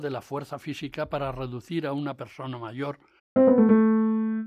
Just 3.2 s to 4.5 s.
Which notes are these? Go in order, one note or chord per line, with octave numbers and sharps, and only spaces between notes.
C4
B3
A3
A3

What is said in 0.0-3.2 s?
de la fuerza física para reducir a una persona mayor